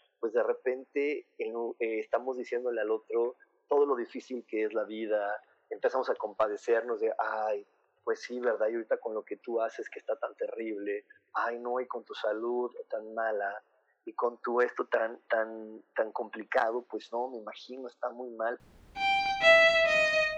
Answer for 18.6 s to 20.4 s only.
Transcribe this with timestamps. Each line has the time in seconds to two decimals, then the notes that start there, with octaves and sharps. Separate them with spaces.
18.98 G5
19.42 E5
19.86 D#5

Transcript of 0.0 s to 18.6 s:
pues de repente eh, estamos diciéndole al otro todo lo difícil que es la vida, empezamos a compadecernos de, ay, pues sí, ¿verdad? Y ahorita con lo que tú haces que está tan terrible, ay, no, y con tu salud tan mala, y con tu esto tan, tan, tan complicado, pues no, me imagino, está muy mal,